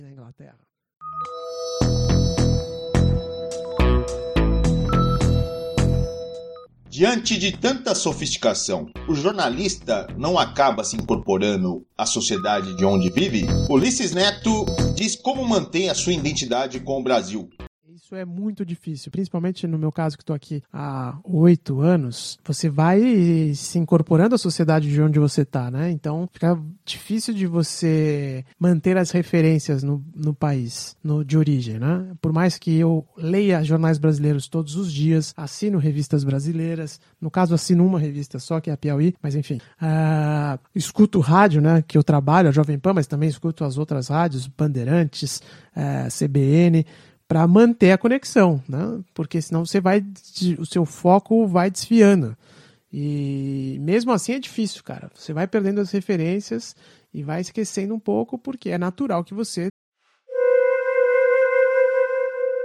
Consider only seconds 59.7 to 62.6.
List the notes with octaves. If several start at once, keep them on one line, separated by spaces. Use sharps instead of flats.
B4 C5